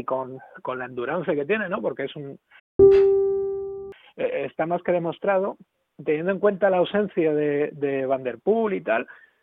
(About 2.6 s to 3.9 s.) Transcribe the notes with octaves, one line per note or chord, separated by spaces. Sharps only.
G4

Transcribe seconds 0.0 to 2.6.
con, con la endurance que tiene no porque es un